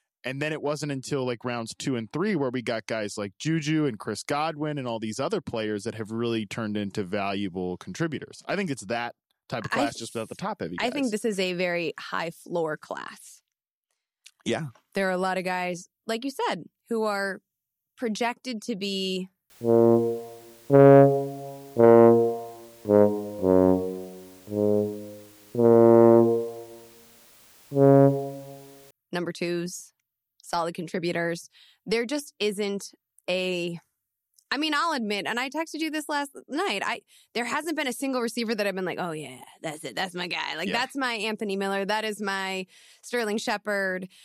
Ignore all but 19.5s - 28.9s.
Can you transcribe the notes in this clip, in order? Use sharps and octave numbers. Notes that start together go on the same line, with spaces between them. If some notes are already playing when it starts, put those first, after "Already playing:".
A#2
C#3
A#2
G#2
F#2
G#2
A#2
C#3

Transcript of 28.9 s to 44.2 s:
number twos, solid contributors. There just isn't a. I mean, I'll admit, and I texted you this last night. I there hasn't been a single receiver that I've been like, oh yeah, that's it, that's my guy. Like Yeah. that's my Anthony Miller, that is my Sterling Shepard,